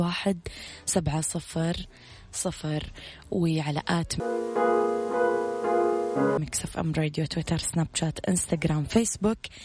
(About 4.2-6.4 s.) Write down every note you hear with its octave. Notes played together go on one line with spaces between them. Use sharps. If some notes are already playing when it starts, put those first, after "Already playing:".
Already playing: A#3 F4 G#4 B4
A#3 F4 G#4 B4
A#3 F4 G#4 B4
A#3 F4 G#4 B4
C#3 G#3 C#4 G#4 B4